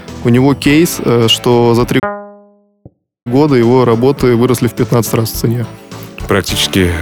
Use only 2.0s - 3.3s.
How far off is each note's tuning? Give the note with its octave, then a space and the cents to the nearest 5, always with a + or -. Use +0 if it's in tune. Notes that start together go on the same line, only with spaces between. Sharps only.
G#3 -30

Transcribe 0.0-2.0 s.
У него кейс, э, что за три